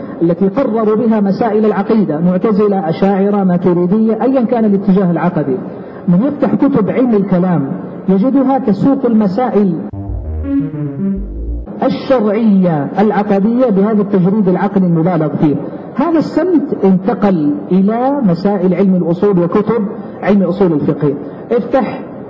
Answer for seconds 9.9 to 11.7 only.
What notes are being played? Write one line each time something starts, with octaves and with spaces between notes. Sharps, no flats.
G2
A#1
D#2
C#4
D#3
D3
C#3
G3
G1
A1
A#1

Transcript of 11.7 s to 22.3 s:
الشرعية العقدية بهذا التجريد العقلي المبالغ فيه. هذا السمت انتقل إلى مسائل علم الأصول وكتب علم أصول الفقه. افتح